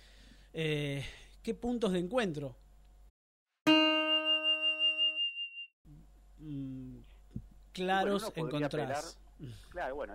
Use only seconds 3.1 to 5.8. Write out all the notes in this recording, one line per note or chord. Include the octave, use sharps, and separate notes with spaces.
D#4 F7